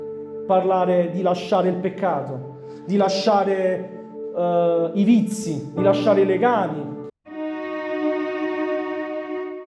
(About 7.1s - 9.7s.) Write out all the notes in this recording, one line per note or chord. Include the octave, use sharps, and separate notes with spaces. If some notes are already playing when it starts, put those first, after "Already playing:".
D#4 F#4